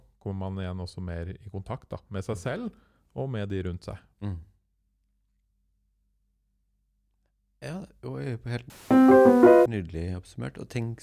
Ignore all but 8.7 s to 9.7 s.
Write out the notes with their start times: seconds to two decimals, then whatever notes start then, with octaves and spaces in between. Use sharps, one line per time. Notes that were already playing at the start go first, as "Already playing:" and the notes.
8.91 C4
9.08 G4 C5
9.25 B3
9.43 F4 B4 D#5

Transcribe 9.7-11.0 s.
nydelig oppsummert. Og tenk